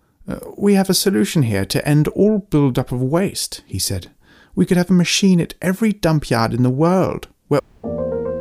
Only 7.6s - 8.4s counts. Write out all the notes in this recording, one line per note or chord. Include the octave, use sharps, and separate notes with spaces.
E2 E3 A#3 D5
C5
A#4
C5